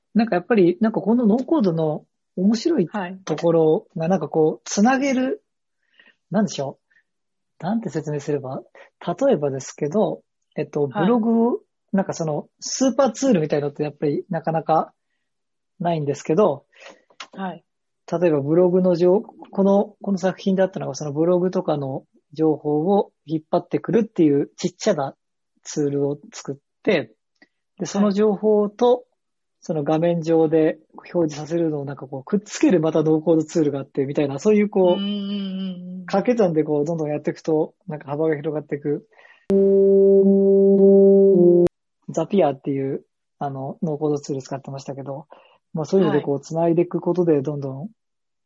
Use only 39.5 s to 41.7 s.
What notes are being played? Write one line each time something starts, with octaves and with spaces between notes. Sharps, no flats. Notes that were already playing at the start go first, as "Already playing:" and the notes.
Already playing: G3
G3
G3
F3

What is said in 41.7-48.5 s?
ザピアっていう、あの、ノーコードツール使ってましたけど、まあそういうのでこう、繋いでいくことで、どんどん